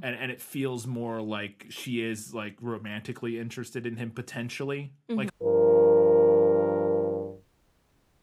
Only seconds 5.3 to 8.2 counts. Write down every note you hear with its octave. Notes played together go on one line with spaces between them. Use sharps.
G2 F3 A#4